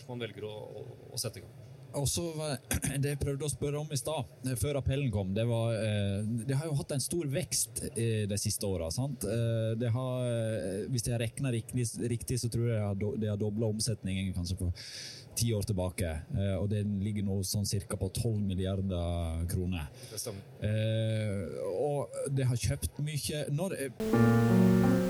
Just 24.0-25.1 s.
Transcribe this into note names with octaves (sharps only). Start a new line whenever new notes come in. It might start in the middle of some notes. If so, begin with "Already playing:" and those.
Already playing: A3
A#2
F#3
C4